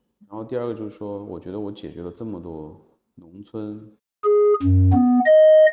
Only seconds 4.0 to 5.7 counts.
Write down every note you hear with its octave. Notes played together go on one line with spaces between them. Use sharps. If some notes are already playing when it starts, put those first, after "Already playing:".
G#4
F#2
B3
D#5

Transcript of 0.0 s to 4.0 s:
然后第二个就是说，我觉得我解决了这么多农村